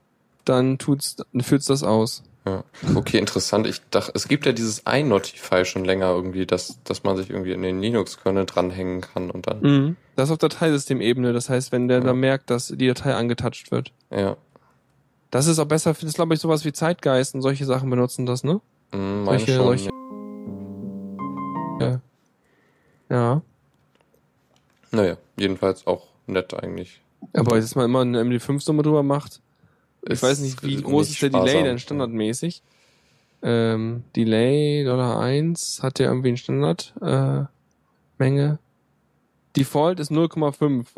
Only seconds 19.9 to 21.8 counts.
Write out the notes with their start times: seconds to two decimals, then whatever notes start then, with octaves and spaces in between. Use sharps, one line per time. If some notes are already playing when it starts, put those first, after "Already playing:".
Already playing: C4 C6
20.10 G#3
20.46 G2
20.83 G2
21.19 C#3 C6
21.37 C6
21.55 E3 A#5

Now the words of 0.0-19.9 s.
dann tut's, dann führt's das aus. Ja. Okay, interessant. Ich dachte, es gibt ja dieses iNotify schon länger irgendwie, dass, dass man sich irgendwie in den Linux-Kernel dranhängen kann und dann, Mhm. Das ist auf Dateisystemebene. Das heißt, wenn der Ja. dann merkt, dass die Datei angetouched wird. ja. Das ist auch besser, das glaube ich sowas wie Zeitgeist und solche Sachen benutzen das, ne? Hm, meine Solche, schon, solche.